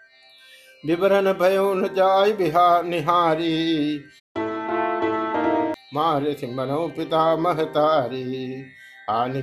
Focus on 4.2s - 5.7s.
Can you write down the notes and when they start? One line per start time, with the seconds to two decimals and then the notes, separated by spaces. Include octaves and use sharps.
4.36 A3 E4
4.69 A3 F4
5.01 A3 E4
5.34 A#3 D#4
5.44 E4
5.55 D#4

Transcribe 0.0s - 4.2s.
विवरण भयो न जाय बिहार निहारी,